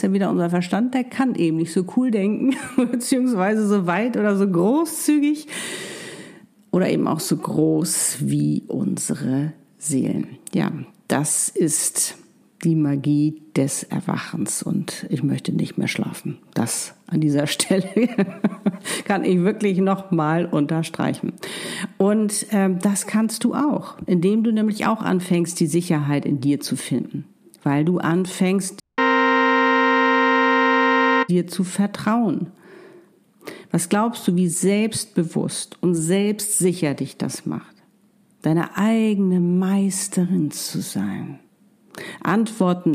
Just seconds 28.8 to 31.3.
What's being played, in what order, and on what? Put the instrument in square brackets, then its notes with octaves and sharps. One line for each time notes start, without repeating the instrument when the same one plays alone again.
[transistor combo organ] C4 A#4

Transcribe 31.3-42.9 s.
dir zu vertrauen. Was glaubst du, wie selbstbewusst und selbstsicher dich das macht? Deine eigene Meisterin zu sein. Antworten